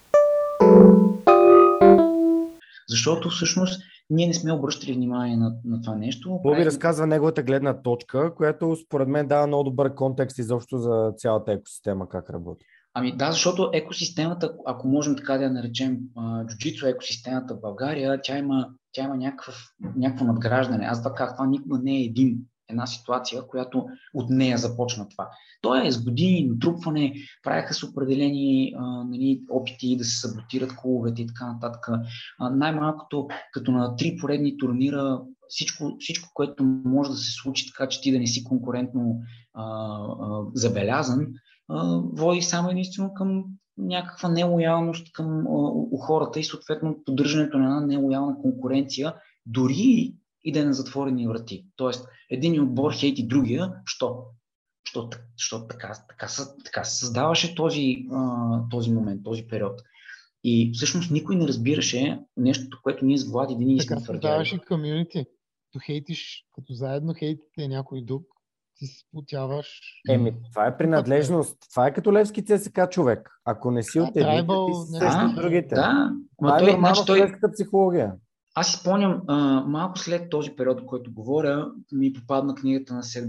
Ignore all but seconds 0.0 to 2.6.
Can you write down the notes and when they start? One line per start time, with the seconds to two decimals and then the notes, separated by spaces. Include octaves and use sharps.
0.14 D5
0.60 F#3 G#3 A4 B4
1.27 F4 G4 D5 D#6
1.81 G3 F4
1.98 E4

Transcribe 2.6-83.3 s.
защото всъщност ние не сме обръщали внимание на, на това нещо. Боби разказва неговата гледна точка, която според мен дава много добър контекст изобщо за цялата екосистема как работи. Ами да, защото екосистемата, ако можем така да я наречем джуджицу екосистемата в България, тя има, тя има някакъв, някакво надграждане. Аз така, това никога не е един, една ситуация, която от нея започна това. То е с години натрупване, правяха се определени а, нали, опити да се саботират клубовете и така нататък. А, най-малкото, като на три поредни турнира, всичко, всичко, което може да се случи така, че ти да не си конкурентно а, а, забелязан, води само единствено към някаква нелоялност към у хората и съответно поддържането на една нелоялна конкуренция, дори и да е на затворени врати. Тоест, един отбор хейти другия, що? Що, що така, така, така се създаваше този, този момент, този период. И всъщност никой не разбираше нещото, което ние с Влади винаги сме твърдяли. Така създаваше комьюнити. Като хейтиш, като заедно хейтите някой друг, ти се сплотяваш. Еми, това е принадлежност. Това е като Левски ЦСК човек. Ако не си от едните, ти си срещу другите. Да, това е нормално значи, той... психология. Аз си спомням, а, малко след този период, който говоря, ми попадна книгата на Сет